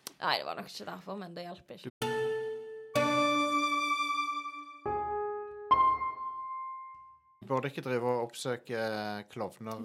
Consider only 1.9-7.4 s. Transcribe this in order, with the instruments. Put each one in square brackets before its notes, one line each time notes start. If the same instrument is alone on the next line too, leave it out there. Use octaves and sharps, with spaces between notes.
[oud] A4
[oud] D4 [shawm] D6
[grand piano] G#4
C6